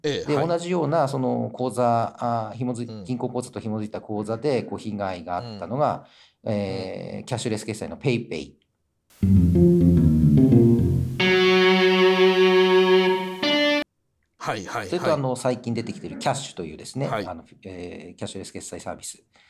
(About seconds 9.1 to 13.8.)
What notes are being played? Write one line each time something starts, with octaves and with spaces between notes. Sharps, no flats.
G2
F2
F3
F2
D#2
D2
C3
A#2
F1
F#3
D4